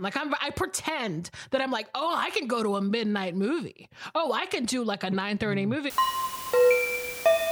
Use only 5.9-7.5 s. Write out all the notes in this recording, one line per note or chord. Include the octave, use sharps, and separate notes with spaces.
C6
B4
D7
E5